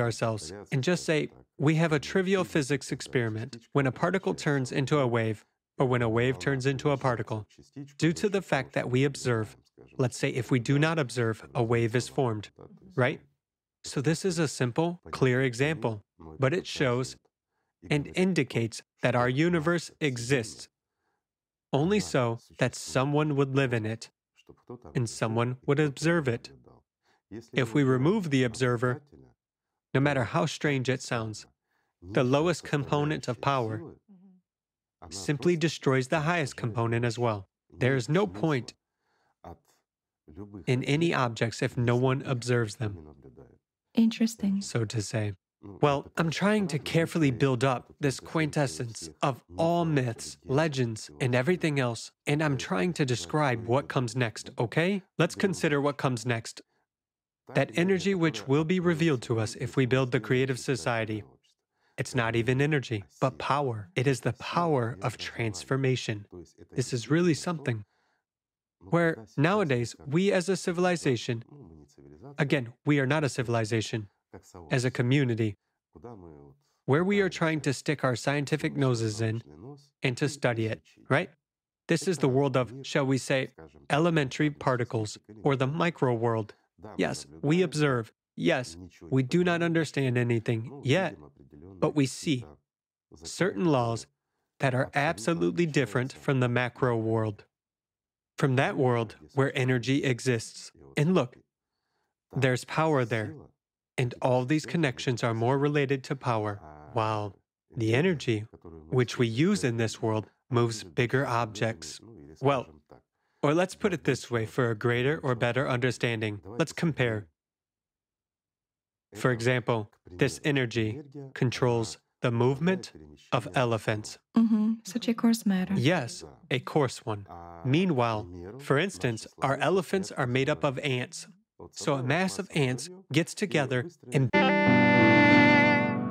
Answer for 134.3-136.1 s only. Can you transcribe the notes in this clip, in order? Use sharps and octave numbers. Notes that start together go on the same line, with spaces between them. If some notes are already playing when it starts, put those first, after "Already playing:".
E3 G3 D4
C4
D4
G2 B2
B2
A2
G2 B2
B2 D3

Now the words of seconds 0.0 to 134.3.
ourselves and just say we have a trivial physics experiment when a particle turns into a wave or when a wave turns into a particle. Due to the fact that we observe, let's say if we do not observe, a wave is formed, right? So this is a simple, clear example, but it shows and indicates that our universe exists only so that someone would live in it and someone would observe it. If we remove the observer, no matter how strange it sounds, the lowest component of power simply destroys the highest component as well. There is no point in any objects if no one observes them. Interesting. So to say. Well, I'm trying to carefully build up this quintessence of all myths, legends, and everything else, and I'm trying to describe what comes next, okay? Let's consider what comes next. That energy which will be revealed to us if we build the creative society. It's not even energy, but power. It is the power of transformation. This is really something. Where nowadays, we as a civilization, again, we are not a civilization, as a community, where we are trying to stick our scientific noses in and to study it, right? This is the world of, shall we say, elementary particles or the micro world. Yes, we observe. Yes, we do not understand anything yet, but we see certain laws that are absolutely different from the macro world, from that world where energy exists. And look, there's power there. And all these connections are more related to power, while the energy which we use in this world moves bigger objects. Well, or let's put it this way for a greater or better understanding. Let's compare. For example, this energy controls the movement of elephants. Mm-hmm. Such a coarse matter. Yes, a coarse one. Meanwhile, for instance, our elephants are made up of ants, so a mass of ants gets together and